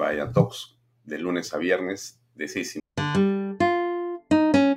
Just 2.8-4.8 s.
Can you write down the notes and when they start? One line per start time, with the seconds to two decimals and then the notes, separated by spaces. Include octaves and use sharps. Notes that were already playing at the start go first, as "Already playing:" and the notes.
2.97 D3
3.15 G3
3.60 F4
4.31 D#4
4.54 C#4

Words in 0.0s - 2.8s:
Vaya Talks de lunes a viernes de 6 y